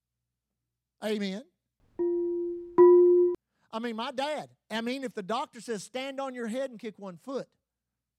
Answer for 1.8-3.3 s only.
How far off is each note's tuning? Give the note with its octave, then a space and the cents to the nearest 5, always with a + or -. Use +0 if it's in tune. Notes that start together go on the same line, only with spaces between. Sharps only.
F4 -10
F4 +25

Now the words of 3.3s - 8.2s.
I mean, my dad, I mean, if the doctor says stand on your head and kick one foot,